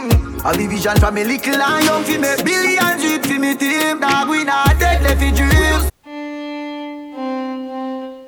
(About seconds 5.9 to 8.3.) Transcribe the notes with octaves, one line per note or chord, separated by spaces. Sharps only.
D4
C4
C4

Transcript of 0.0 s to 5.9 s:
I be vision from me little and young fi make billions with fi me team. Dog we not dead left fi dream,